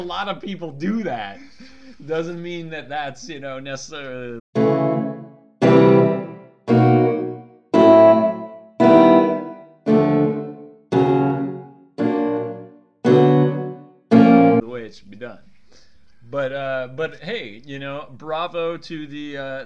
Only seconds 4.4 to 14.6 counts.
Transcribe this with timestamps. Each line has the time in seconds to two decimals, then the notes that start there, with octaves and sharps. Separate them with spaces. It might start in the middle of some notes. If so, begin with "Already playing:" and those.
4.55 D2 C#3 E3 A3
5.62 D2 C3 E3 G3 C4
6.68 B2 F#3 A#3 D#4 F#4
7.74 A2 F#3 A3 C4 E4
8.80 D#3 G3 B3 E4
9.86 D#2 D3 F3 A3 D4
10.92 D#2 C#3 F#3
11.98 A#2 F#3 A#3 D4
13.05 D3 F#3 B3
14.11 A#2 F3 A#3 C#4